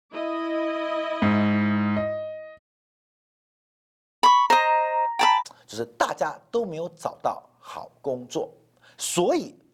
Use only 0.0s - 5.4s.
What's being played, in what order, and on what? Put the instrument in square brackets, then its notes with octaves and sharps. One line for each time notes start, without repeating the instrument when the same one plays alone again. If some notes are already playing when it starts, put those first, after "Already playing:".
[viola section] E4 D#5
[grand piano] G#2
D#5
[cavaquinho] B5 C#6
[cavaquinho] C5 D#5 [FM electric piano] A#5
[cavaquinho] G5 A5 B5